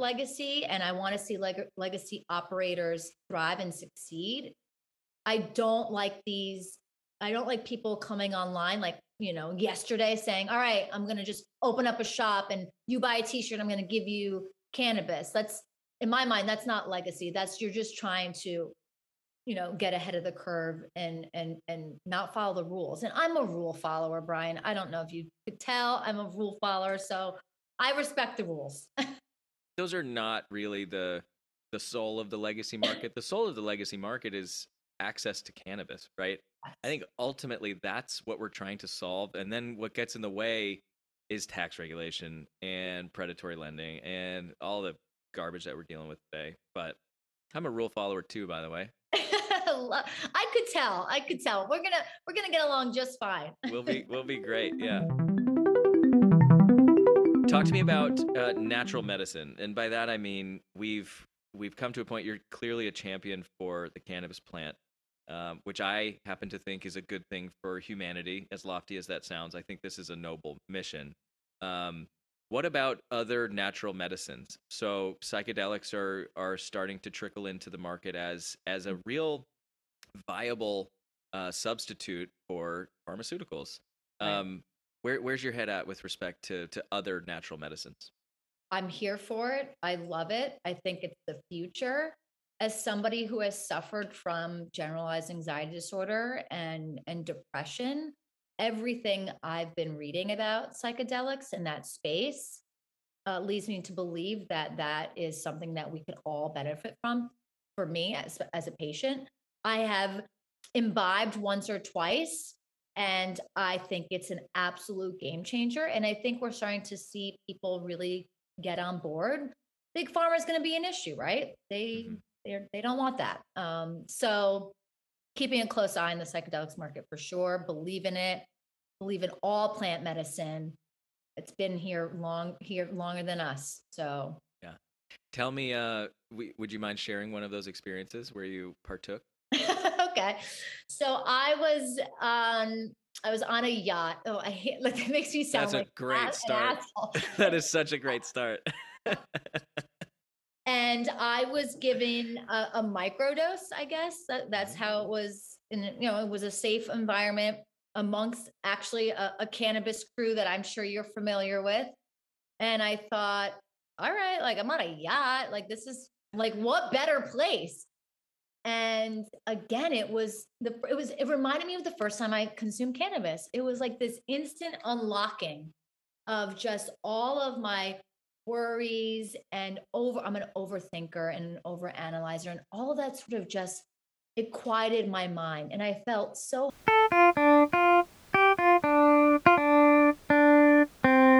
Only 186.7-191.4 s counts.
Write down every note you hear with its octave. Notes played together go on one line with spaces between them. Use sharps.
A4
F4
D4
F4
G4
F4
D4
F4
D4
D4
C4